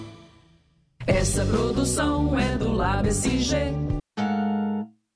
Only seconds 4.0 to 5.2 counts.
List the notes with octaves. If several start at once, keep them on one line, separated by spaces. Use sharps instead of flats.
G#2 G#3 A4 A#4 F5 F#5